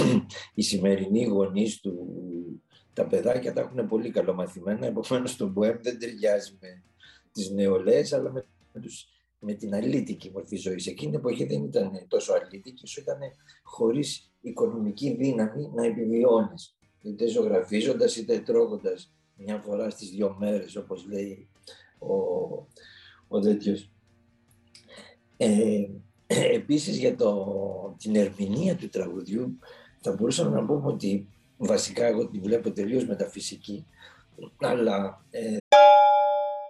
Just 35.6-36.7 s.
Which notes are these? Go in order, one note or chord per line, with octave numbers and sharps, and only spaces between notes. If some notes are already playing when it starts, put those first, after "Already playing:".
D5 G#5 F6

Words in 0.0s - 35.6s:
οι σημερινοί γονείς του, τα παιδάκια τα έχουν πολύ καλομαθημένα, επομένως το Μποέμ δεν ταιριάζει με τις νεολαίες, αλλά με, τους, με την αλήτικη μορφή ζωής. Εκείνη την εποχή δεν ήταν τόσο αλήτικη, όσο ήταν χωρίς οικονομική δύναμη να επιβιώνεις, είτε ζωγραφίζοντας είτε τρώγοντας μια φορά στις δύο μέρες, όπως λέει ο, ο τέτοιος. Ε, επίσης για το, την ερμηνεία του τραγουδιού θα μπορούσαμε να πούμε ότι βασικά εγώ τη βλέπω τελείως μεταφυσική αλλά ε,